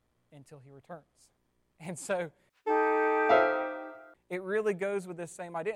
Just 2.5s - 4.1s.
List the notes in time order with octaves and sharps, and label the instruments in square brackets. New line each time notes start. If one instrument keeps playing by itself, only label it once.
[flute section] D#4 G4 [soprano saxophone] A4
[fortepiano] C5 E5 F5